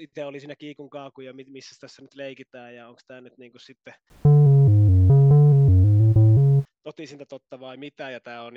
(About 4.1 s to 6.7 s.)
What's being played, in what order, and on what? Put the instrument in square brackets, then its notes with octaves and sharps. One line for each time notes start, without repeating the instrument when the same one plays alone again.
[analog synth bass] D3
C#3
G#2
F#2
C#3
D3
C#3
F#2
G#2
A2
A2
C#3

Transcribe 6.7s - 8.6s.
totisinta totta vai mitä ja tämä on.